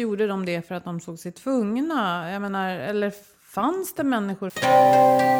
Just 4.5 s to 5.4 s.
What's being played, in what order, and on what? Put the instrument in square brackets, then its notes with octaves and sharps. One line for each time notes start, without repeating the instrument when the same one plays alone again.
[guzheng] D#5
C3 G3 C4 D5
C5
G4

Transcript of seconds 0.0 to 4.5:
gjorde de det för att de såg sig tvungna. Jag menar, eller fanns det människor